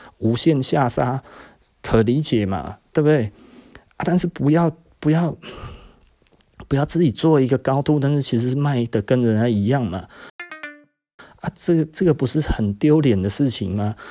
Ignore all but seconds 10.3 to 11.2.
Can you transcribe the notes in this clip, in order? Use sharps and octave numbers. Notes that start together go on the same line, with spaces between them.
F4
D#4
D4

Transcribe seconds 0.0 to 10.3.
无限下杀可理解嘛，对不对？啊，但是不要不要不要自己做一个高度，但是其实是卖的跟人家一样嘛。